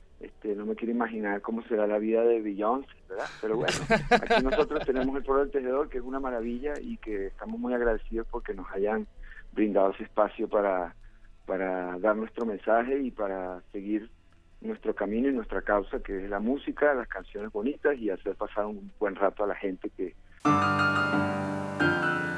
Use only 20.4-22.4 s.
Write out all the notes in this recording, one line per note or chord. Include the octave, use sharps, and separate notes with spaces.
G2 D3 D6 E6
D#6 F6
D#6 F6
D#6 F6
G2 D3
F2 D3 F6 G6
E6 F#6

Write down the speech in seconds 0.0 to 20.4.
Este, no me quiero imaginar cómo será la vida de Beyoncé, ¿verdad? Pero bueno, aquí nosotros tenemos el Foro del Tejedor, que es una maravilla y que estamos muy agradecidos porque nos hayan brindado ese espacio para, para dar nuestro mensaje y para seguir nuestro camino y nuestra causa, que es la música, las canciones bonitas y hacer pasar un buen rato a la gente que,